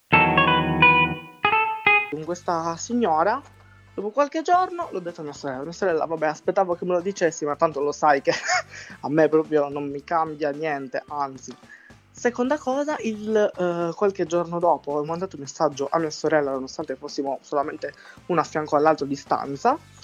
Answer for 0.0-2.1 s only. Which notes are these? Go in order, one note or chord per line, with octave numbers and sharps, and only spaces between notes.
E2 D#3 F#3 A4
C#5
B4
B4
G#4
A4
G#4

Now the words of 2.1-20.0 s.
con questa signora, dopo qualche giorno l'ho detto a mia sorella, mia sorella vabbè aspettavo che me lo dicessi ma tanto lo sai che a me proprio non mi cambia niente, anzi. Seconda cosa, il, eh, qualche giorno dopo ho mandato un messaggio a mia sorella nonostante fossimo solamente uno a fianco all'altro distanza